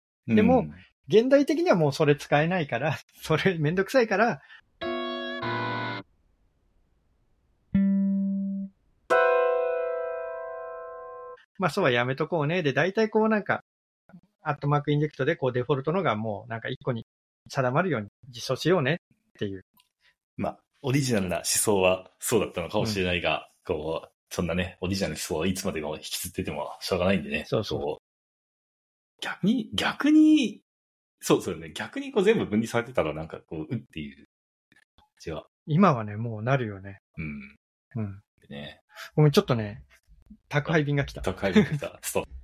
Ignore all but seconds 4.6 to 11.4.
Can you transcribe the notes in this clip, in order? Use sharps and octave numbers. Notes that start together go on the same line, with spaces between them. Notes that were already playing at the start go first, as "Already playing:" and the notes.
B3 F4 C#5 E5
G2 A#2 F4 B4
G3
B4 C5 E5 F#5